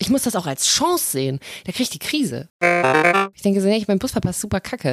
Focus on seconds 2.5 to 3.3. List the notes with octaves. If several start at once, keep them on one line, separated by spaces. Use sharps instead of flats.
F3
C3
D#3
F3
G3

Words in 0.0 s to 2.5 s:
Ich muss das auch als Chance sehen. Der kriegt die Krise.